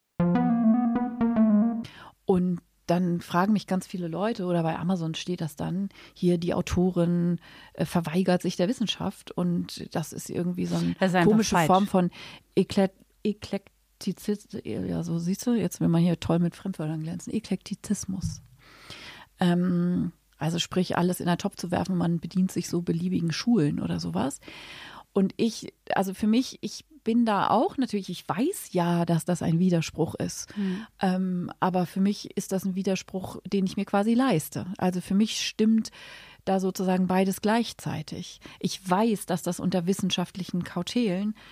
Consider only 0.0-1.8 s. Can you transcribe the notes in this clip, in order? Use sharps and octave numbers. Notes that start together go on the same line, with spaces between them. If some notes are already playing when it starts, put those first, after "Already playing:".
F3
B3
A#3
A3
B3
A#3
B3
A#3
A3
G#3
A#3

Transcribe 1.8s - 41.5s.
Und dann fragen mich ganz viele Leute oder bei Amazon steht das dann, hier die Autorin äh, verweigert sich der Wissenschaft und das ist irgendwie so eine komische. Form von Eklet Eklektizismus, ja so siehst du, jetzt will man hier toll mit Fremdwörtern glänzen, Eklektizismus. Ähm, also sprich, alles in einen Topf zu werfen, man bedient sich so beliebigen Schulen oder sowas. Und ich, also für mich, ich bin da auch natürlich, ich weiß ja, dass das ein Widerspruch ist. Mhm. Ähm, aber für mich ist das ein Widerspruch, den ich mir quasi leiste. Also für mich stimmt da sozusagen beides gleichzeitig. Ich weiß, dass das unter wissenschaftlichen Kautelen